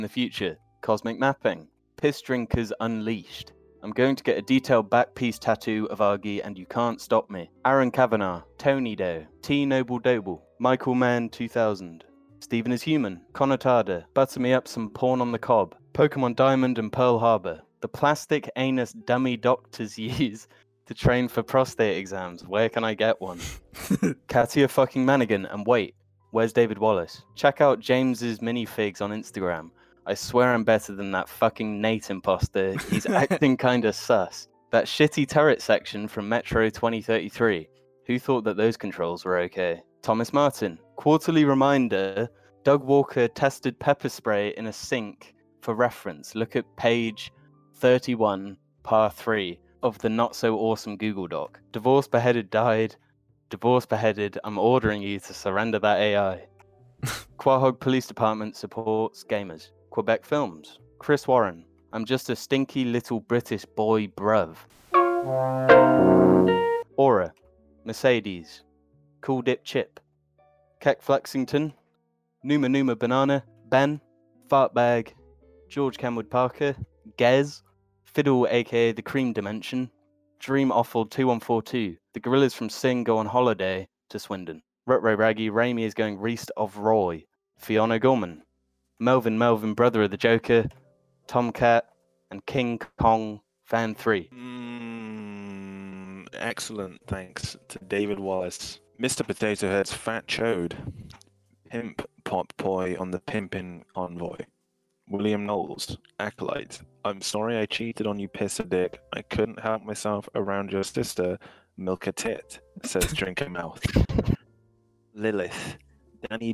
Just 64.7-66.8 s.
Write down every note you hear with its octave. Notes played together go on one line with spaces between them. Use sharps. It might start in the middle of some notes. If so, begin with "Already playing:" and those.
F4 C#5
C3
B3 D#4 A#4 C5 F5
F#2
A#4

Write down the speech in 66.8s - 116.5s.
Aura. Mercedes. Cool Dip Chip. Keck Flexington. Numa Numa Banana. Ben. Fartbag. George Kenwood Parker. Gez. Fiddle, aka The Cream Dimension. Dream Offal 2142. The gorillas from Sing go on holiday to Swindon. Rutro Raggy. Raimi is going Reest of Roy. Fiona Gorman. Melvin Melvin, brother of the Joker. Tomcat. And King Kong Fan 3. Mm, excellent. Thanks to David Wallace. Mr. Potato Head's Fat Chode. Pimp Pop Poi on the Pimpin' Envoy. William Knowles, Acolyte. I'm sorry I cheated on you, piss a dick. I couldn't help myself around your sister, milk a tit, says Drink a Mouth. Lilith, Danny